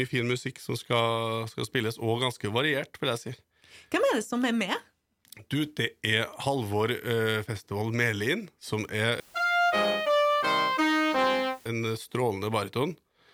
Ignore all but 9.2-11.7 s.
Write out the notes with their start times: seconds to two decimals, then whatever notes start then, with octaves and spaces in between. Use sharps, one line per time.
9.36 F5
9.72 G2 F3 G#3 D#5
10.07 D5
10.42 C3 D#3 G3 C5
10.79 D#4
11.14 G2 F3 G#3 C4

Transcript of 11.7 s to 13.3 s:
en strålende bariton.